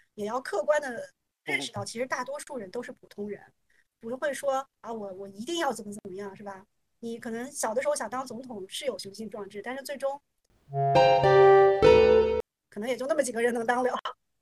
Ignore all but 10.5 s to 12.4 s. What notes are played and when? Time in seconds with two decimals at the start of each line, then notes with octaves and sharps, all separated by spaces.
10.70 C#3
10.95 C5 G5 A#5
11.24 G4 D5
11.83 D2 A4 B4 A#5